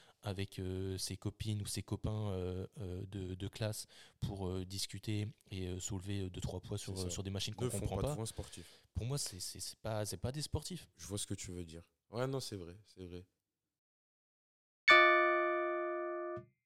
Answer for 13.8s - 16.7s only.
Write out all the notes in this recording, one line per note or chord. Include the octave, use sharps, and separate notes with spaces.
F4 D#5 D6 F#6 A6 C#7